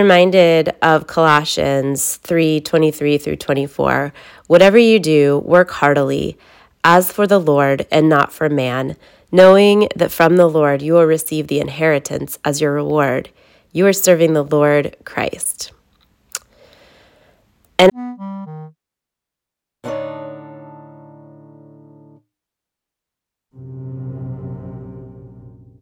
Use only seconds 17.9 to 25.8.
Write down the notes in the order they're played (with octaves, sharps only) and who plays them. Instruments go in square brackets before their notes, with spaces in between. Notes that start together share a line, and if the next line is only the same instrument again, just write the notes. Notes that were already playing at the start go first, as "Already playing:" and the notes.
[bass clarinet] B3
G3
D#3
[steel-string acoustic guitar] A2 D3 D4 D#4 C#5 D5
[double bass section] A#1 F#2 C3